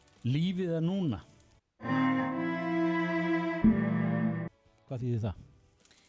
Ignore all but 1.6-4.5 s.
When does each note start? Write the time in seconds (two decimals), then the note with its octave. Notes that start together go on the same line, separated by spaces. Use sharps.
1.83 A#2 D#3 C4
2.33 F3 E4
3.64 A#2 E3 G3 A3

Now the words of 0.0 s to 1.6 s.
lífið er núna